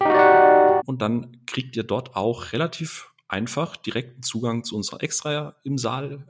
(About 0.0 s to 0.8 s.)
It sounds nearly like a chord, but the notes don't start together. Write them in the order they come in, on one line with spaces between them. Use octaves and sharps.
G4 D#4 F#4 D5 F#5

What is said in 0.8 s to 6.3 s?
und dann kriegt ihr dort auch relativ einfach direkten Zugang zu unserer extra im Saal